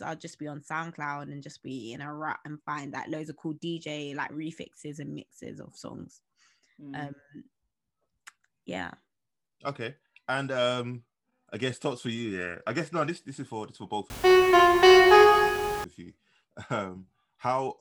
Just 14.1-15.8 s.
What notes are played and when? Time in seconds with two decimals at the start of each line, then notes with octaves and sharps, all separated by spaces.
14.24 F#4
14.53 F4
14.83 F#4
15.11 G#4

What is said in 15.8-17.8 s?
of you. Um how